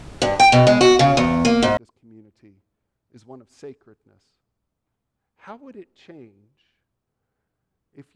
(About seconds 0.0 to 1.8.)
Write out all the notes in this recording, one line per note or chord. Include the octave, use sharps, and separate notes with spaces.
G2
G5
B2
G#3
F#4
C#3
E2
A#3
G#2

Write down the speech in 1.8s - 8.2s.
this community is one of sacredness. How would it change if